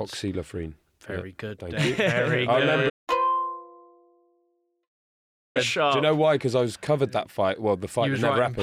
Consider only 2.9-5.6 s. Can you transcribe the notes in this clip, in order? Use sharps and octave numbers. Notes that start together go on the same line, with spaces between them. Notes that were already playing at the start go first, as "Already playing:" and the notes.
F4 B4 C5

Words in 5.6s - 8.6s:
it. Do you know why? Because I was covered that fight. Well, the fight He was never happened.